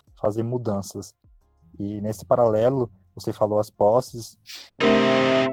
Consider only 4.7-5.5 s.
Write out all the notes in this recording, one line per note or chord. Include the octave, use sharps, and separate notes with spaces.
C3 A3 C4 D4 D#4 A#4 E5